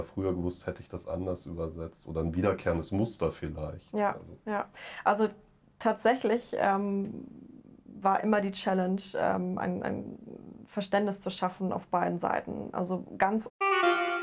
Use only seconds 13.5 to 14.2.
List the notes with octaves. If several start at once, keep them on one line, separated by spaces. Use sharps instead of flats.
G4
F#4
F4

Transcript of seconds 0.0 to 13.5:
früher gewusst, hätte ich das anders übersetzt oder ein wiederkehrendes Muster vielleicht? Ja, also, ja. also tatsächlich ähm, war immer die Challenge, ähm, ein, ein, Verständnis zu schaffen auf beiden Seiten. Also ganz